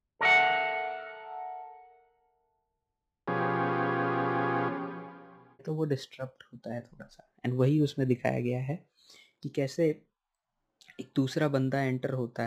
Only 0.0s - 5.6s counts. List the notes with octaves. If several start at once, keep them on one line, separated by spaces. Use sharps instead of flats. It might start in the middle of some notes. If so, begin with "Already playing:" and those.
A4 A#4 D5 E5 F#5
B2 F3 C#4 G4 G#4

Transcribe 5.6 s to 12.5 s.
तो वो डिस्टर्ब होता है थोड़ा सा। एंड वही उसमें दिखाया गया है कि कैसे एक दूसरा बंदा एंटर होता